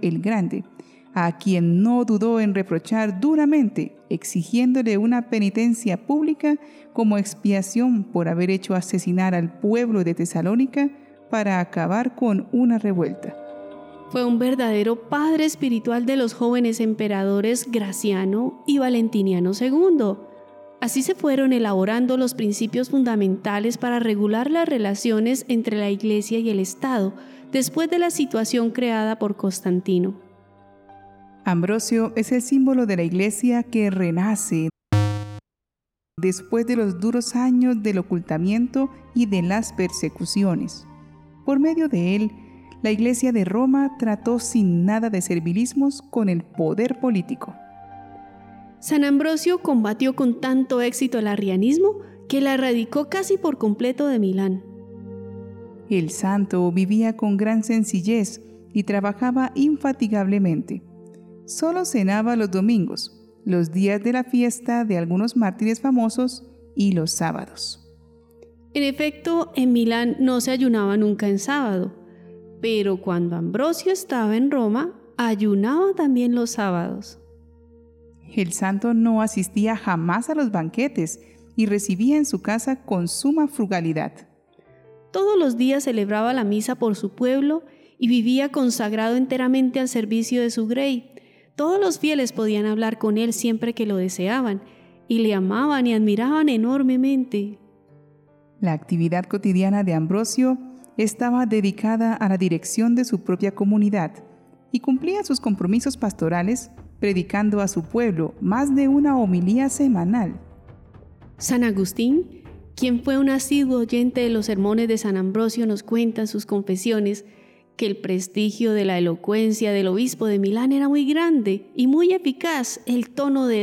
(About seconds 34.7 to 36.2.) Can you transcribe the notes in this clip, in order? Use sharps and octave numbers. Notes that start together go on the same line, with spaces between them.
G#2